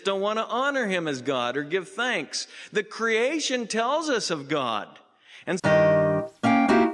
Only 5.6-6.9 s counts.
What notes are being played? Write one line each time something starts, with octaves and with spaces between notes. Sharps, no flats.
G2 D#3 G4 D#5
A#3 C#4 F5 G5
A#3 D#4 E4 F#4 G4 F5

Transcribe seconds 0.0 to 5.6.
don't want to honor Him as God or give thanks. The creation tells us of God. And